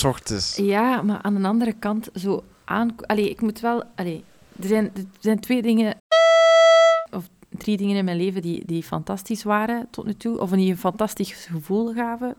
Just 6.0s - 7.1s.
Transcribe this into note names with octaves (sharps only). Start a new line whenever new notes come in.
E5